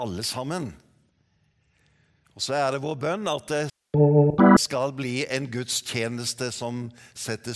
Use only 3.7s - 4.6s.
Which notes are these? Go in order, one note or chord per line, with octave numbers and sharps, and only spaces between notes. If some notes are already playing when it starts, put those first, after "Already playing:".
D3
G3 B3 E4